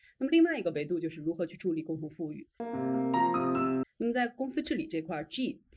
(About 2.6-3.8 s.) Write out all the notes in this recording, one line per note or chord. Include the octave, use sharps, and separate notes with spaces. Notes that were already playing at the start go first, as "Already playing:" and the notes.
Already playing: A#3
C3
A#3
F3 A#5
C3 D#6
C3 E6